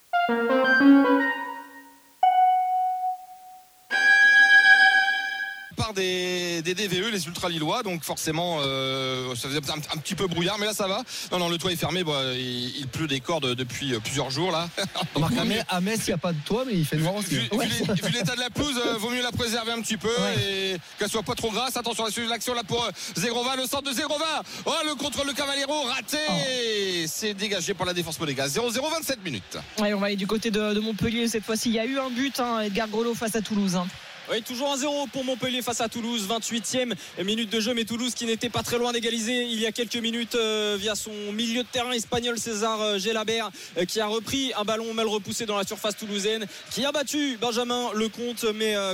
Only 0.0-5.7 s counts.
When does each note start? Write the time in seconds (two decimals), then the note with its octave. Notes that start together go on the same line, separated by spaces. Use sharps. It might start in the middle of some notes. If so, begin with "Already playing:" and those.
0.13 F5
0.29 A#3
0.49 C4
0.64 G6
0.80 C#4
1.04 B4
1.20 A#5
2.23 F#5
3.90 G5 G#6